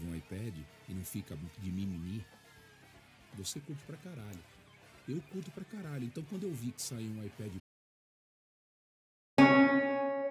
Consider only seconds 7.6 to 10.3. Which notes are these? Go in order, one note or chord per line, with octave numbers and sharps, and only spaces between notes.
C#4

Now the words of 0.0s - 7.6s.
um iPad e não fica de mimimi, você curte pra caralho. Eu curto pra caralho. Então, quando eu vi que saiu um iPad